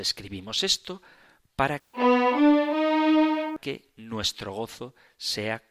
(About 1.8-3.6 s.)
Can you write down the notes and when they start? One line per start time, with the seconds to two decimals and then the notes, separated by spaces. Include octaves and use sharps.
1.97 B3
2.36 D4
2.72 D#4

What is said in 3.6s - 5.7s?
que nuestro gozo sea